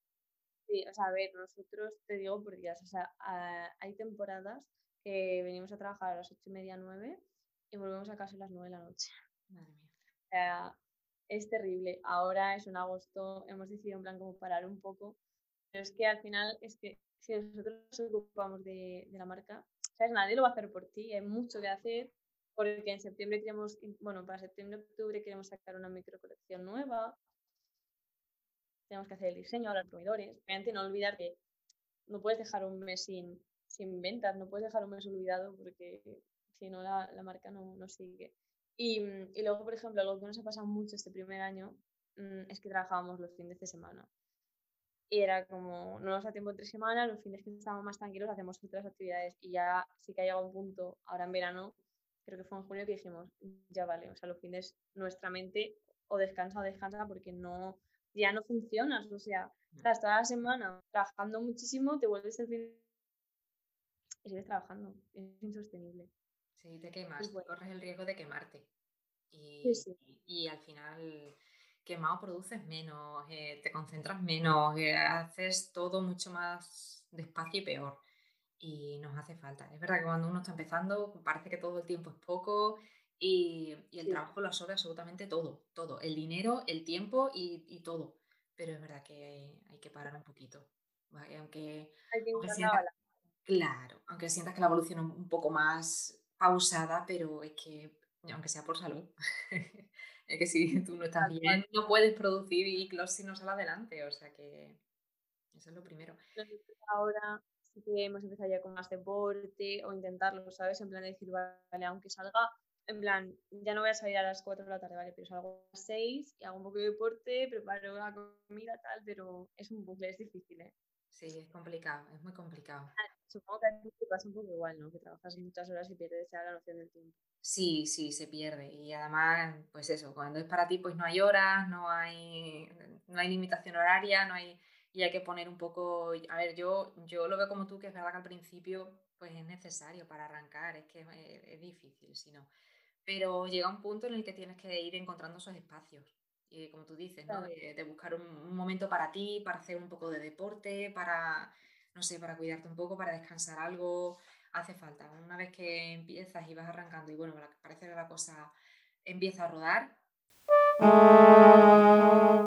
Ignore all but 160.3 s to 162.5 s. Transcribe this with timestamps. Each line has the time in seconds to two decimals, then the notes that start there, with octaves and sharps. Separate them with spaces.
160.50 D5
160.82 G#3 A3
161.98 A3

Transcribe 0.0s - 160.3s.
Sí, o sea, a ver, nosotros te digo por días, o sea, hay temporadas que venimos a trabajar a las ocho y media, nueve y volvemos a casa a las nueve de la noche. Madre mía. O sea, es terrible. Ahora es un agosto, hemos decidido en plan como parar un poco, pero es que al final es que si nosotros nos ocupamos de, de la marca, ¿sabes? Nadie lo va a hacer por ti, hay mucho que hacer, porque en septiembre queremos, bueno, para septiembre-octubre queremos sacar una micro colección nueva, tenemos que hacer el diseño a los proveedores, obviamente no olvidar que no puedes dejar un mes sin, sin ventas, no puedes dejar un mes olvidado porque si no la, la marca no, no sigue. Y, y, luego, por ejemplo, algo que nos ha pasado mucho este primer año mm, es que trabajábamos los fines de semana. Y era como, no nos da tiempo entre semanas, los fines que estábamos más tranquilos hacemos otras actividades y ya sí que ha llegado un punto, ahora en verano, creo que fue en junio que dijimos, ya vale, o sea, los fines nuestra mente o descansa o descansa porque no, ya no funcionas, o sea, estás toda la semana trabajando muchísimo, te vuelves el fin y sigues trabajando, es insostenible. Sí, te quemas, corres el riesgo de quemarte. Y, y al final quemado produces menos, eh, te concentras menos, eh, haces todo mucho más despacio y peor. Y nos hace falta. Es verdad que cuando uno está empezando parece que todo el tiempo es poco y, el trabajo lo absorbe absolutamente todo, todo. El dinero, el tiempo y, todo. Pero es verdad que hay, que parar un poquito. Aunque, claro, aunque sientas que la evolución es un poco más pausada, pero es que, aunque sea por salud, Es que si tú no estás bien, no puedes producir y si no sale adelante. O sea que eso es lo primero. Ahora sí que hemos empezado ya con más deporte o intentarlo, ¿sabes? En plan de decir, vale, aunque salga, en plan, ya no voy a salir a las 4 de la tarde, ¿vale? Pero salgo a las 6 y hago un poco de deporte, preparo la comida, tal, pero es un bucle, es difícil, ¿eh? Sí, es complicado, es muy complicado. Ah, supongo que a ti te pasa un poco igual, ¿no? Que trabajas muchas horas y pierdes ya la noción del tiempo. Sí, sí, se pierde. Y además, pues eso, cuando es para ti, pues no hay horas, no hay, no hay limitación horaria, no hay, y hay que poner un poco, a ver, yo, yo lo veo como tú, que es verdad que al principio pues es necesario para arrancar, es que es, difícil, si no. Pero llega un punto en el que tienes que ir encontrando esos espacios. Y como tú dices, ¿no? de, buscar un, momento para ti, para hacer un poco de deporte, para, no sé, para cuidarte un poco, para descansar algo, hace falta. Una vez que empiezas y vas arrancando y bueno, parece que la cosa empieza a rodar,